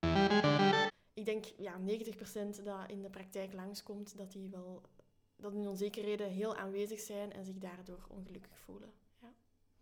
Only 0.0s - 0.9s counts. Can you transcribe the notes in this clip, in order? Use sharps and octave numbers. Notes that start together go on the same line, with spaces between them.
E2
G3
G#3
D3
G3
A4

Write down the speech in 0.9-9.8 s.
ik denk ja, 90% dat in de praktijk langskomt, dat die wel dat hun onzekerheden heel aanwezig zijn en zich daardoor ongelukkig voelen. Ja.